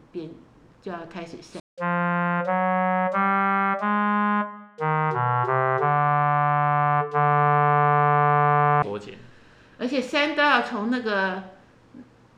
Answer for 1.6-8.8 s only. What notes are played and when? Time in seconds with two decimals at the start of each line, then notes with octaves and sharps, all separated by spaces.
1.80 F3
2.46 F#3
3.13 G3
3.80 G#3
4.80 D#3
5.13 B2
5.46 C3
5.80 D3
7.13 D3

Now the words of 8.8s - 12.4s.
缩减。而且三都要从那个，